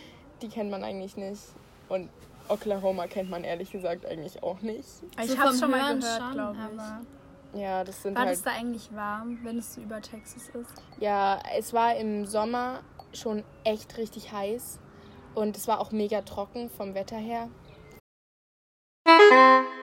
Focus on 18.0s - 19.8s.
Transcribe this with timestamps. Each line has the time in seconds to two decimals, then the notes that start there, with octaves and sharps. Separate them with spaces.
19.07 E4
19.19 G#4
19.31 C4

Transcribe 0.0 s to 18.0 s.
die kennt man eigentlich nicht. Und Oklahoma kennt man ehrlich gesagt eigentlich auch nicht. Ich So habe schon mal gehört, schon, glaube ich. aber- Ja, das sind War halt. das da eigentlich warm, wenn es so über Texas ist? Ja, es war im Sommer schon echt richtig heiß. Und es war auch mega trocken vom Wetter her.